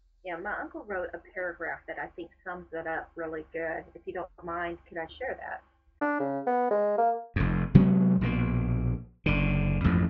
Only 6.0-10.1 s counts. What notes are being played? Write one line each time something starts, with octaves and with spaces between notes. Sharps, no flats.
D4
C#3
B3
G#3
A#3
F1 F2
C3 F#3 G#3 B3
A#1 B2 E3 A#3
F#1 D3
A1 F2 G#2 F3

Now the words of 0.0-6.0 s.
yeah, my uncle wrote a paragraph that I think sums it up really good. If you don't mind, could I share that?